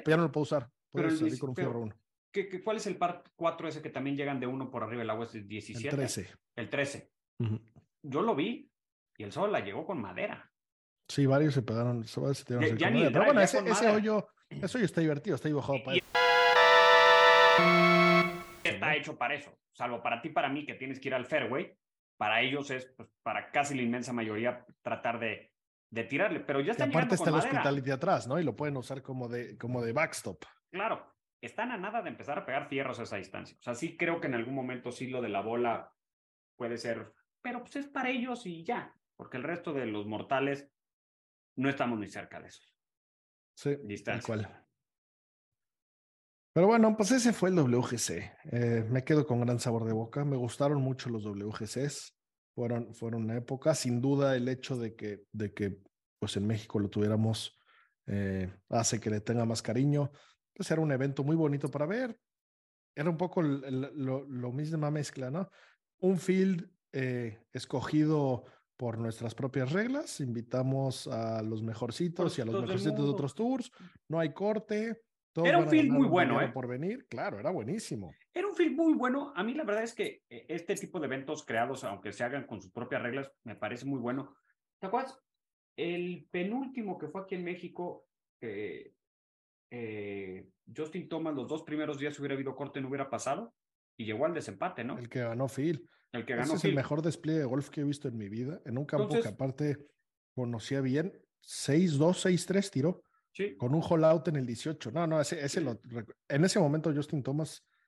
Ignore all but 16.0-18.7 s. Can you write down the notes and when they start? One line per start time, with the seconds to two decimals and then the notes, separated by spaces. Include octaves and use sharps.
16.15 B4 F5 G#5
16.55 B4 D5 E5 A5 A#5
17.58 F3 E5 C#6